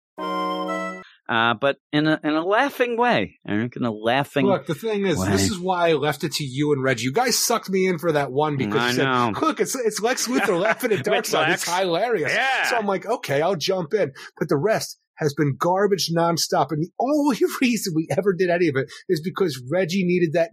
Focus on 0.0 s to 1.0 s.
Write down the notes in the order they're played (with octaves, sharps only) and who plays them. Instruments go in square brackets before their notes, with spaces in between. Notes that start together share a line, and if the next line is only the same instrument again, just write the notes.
[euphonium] F#3 [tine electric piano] D#4 A#4 [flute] C6
[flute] E5 [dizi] E6